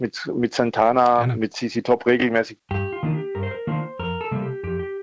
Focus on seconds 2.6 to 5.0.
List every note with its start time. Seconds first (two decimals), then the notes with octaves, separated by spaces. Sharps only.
2.71 G2 G4
2.93 F4
3.03 D#3 A#3 D4 F4
3.14 G4
3.35 G2 A#4
3.43 C5
3.51 A#4
3.67 D#3 A#3 D4 F4 C5
3.99 F2 A#4
4.21 A4
4.31 C3 G3 A#3
4.42 G4
4.63 F2 G4
4.79 G4